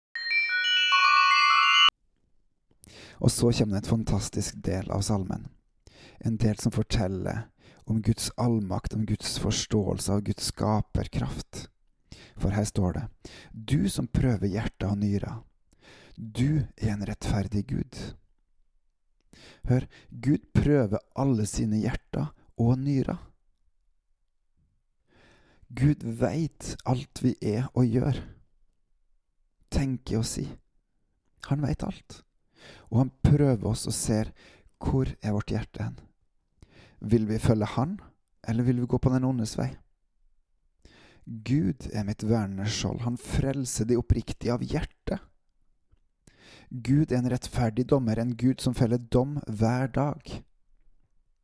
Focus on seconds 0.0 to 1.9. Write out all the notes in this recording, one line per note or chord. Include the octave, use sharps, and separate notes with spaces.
A#6
D7
F#6
F#7
E7
C#6
D6
E7
C7
E6
F7
F#7